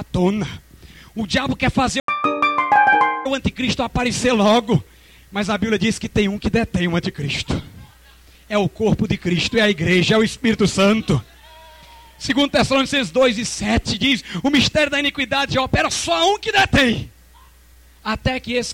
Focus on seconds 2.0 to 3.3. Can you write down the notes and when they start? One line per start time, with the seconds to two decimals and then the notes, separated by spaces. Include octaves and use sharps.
2.08 D6
2.24 D4 G4 A#4 D#6
2.42 D6
2.58 C6
2.72 G#5
2.76 G5
2.87 G5
2.93 D#4 A#4 G#5
3.01 C6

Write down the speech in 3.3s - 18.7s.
o anticristo aparecer logo. Mas a Bíblia diz que tem um que detém o anticristo. É o corpo de Cristo, é a igreja, é o Espírito Santo. Segundo Tessalonicenses 2 e 7 diz: o mistério da iniquidade já opera, só há um que detém até que esse